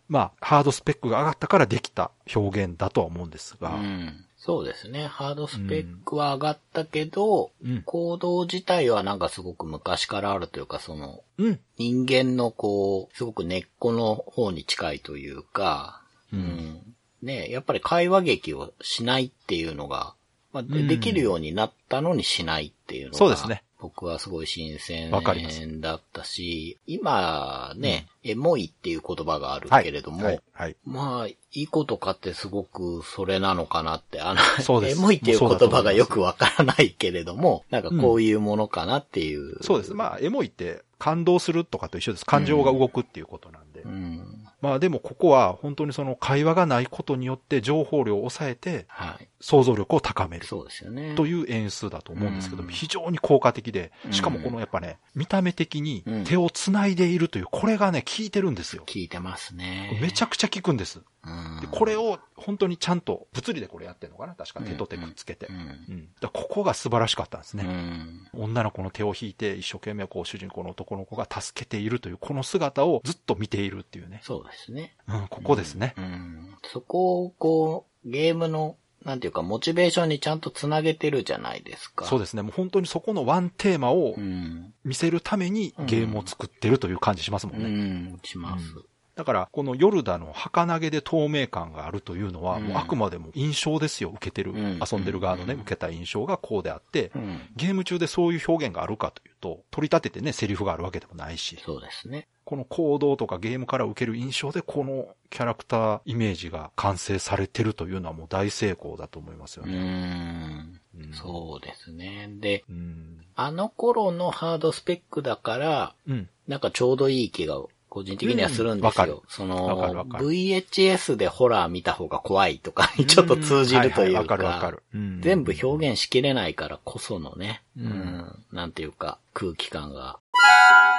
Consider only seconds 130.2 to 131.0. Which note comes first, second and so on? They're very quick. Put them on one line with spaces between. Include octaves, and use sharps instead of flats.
B5 F6 G#5 F#5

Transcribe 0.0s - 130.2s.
まあハードスペックが上がったからできた表現だとは思うんですうが、ん。そうですね。ハードスペックは上がったけど、うん行動自体はなんかすごく昔からあるというか、その、うん、人間のこう、すごく根っこの方に近いというか、うんねやっぱり会話劇をしないっていうのが、まあ、できるようになったのにしないっていうのが、そうですね。僕はすごい新鮮だったし、今ね、エモいっていう言葉があるはい。けれども、はい。はい。まあ、いいことかってすごくそれなのかなって、あの、そうですエモいっていう言葉がよくわからないけれども、なんかこういうものかなっていう。そうです。まあ、エモいって感動するとかと一緒です。感情が動くっていうことなんで。うん。まあでもここは本当にその会話がないことによって情報量を抑えてはい。想像力を高めるそうですよね。という演出だと思うんですけど非常に効果的で、うんしかもこのやっぱね、見た目的にうん手を繋いでいるという、これがね、効いてるんですよ。聞いてますね。めちゃくちゃ効くんです。うんで、これを本当にちゃんと物理でこれやってるのかな？確か手と手くっつけて。ううん。ん。だここが素晴らしかったんですうね。ん。女の子の手を引いて一生懸命こう主人公の男の子が助けているというこの姿をずっと見ているっていうね。そうですね。うん、ここですねう。ん。そこをこう、ゲームの、なんていうか、モチベーションにちゃんとつなげてるじゃないですか。でそうですね。もう本当にそこのワンテーマをうん。見せるためにゲームを作ってるという感じしますもんうね。ん、します。だから、このヨルダの儚げで透明感があるというのは、あくまでも印象ですよ、受けてる、うん遊んでる側のね、うん受けた印象がこうであって、うん。ゲーム中でそういう表現があるかというと、取り立ててね、セリフがあるわけでもないし、そうですね。この行動とかゲームから受ける印象で、このキャラクターイメージが完成されてるというのはもう大成功だと思いますようね。ん。うんそうですね。で、うん。あの頃のハードスペックだから、うん。なんかちょうどいい気が個人的にはするんですよ。うんその、VHS でホラー見た方が怖いとかにちょっと通じるというかるわかかる、。うん。全部表現しきれないからこそのね、ううんん、なんていうか空気感が。